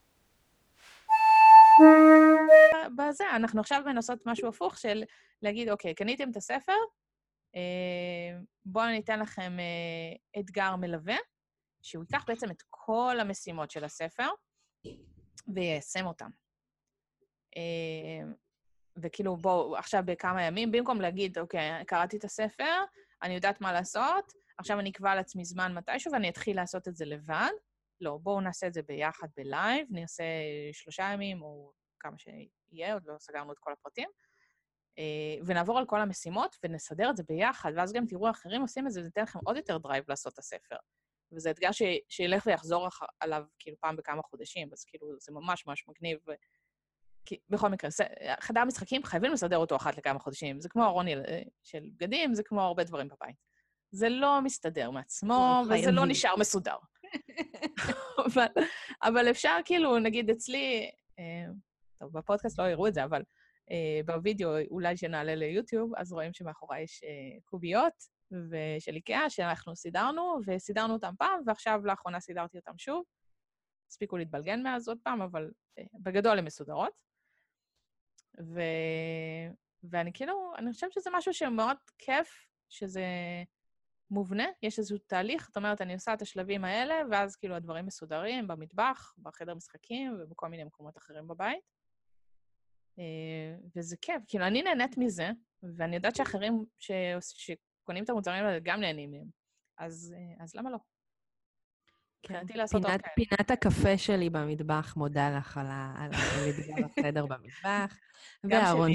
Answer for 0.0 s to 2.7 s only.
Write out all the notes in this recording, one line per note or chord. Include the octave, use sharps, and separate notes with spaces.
A5
D#4
D#5